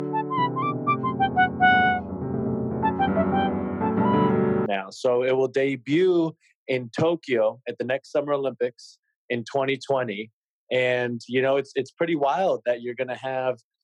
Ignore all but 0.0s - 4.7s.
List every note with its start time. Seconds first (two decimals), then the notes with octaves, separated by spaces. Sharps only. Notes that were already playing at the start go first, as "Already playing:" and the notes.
Already playing: D3 F#3
0.13 A5
0.30 C6
0.37 C3 E3 B5
0.56 C6
0.62 B2 D3 D6
0.86 A2 C3 D6
1.03 F#2 C6
1.19 E2 G5
1.35 F#2 F#5
1.48 F#2
1.60 E2 G2 F#5
1.72 F#2 A2
1.84 E2 G2
2.09 F#2
2.21 A2 C3
2.33 A2 C3
2.40 B2
2.45 F#2 A2
2.71 E2
2.83 F#2 A5
2.99 E2 G5
3.08 G2
3.15 F#2 E5
3.31 E2 G2 G5
3.81 F#2 A2 A5
3.97 G2 B2 A5
4.05 B5
4.13 D3 F#3
4.22 G3
4.30 D3 F#3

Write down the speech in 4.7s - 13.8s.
now. So it will debut in Tokyo at the next Summer Olympics in 2020. And you know, it's it's pretty wild that you're going to have